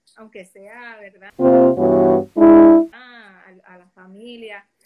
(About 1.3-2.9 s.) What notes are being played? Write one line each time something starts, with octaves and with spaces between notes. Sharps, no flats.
C3 A#3 C4 F4 C5
G2 E3 B3 F#4 C#5
G#3 D4 E4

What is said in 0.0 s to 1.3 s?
aunque sea, ¿verdad?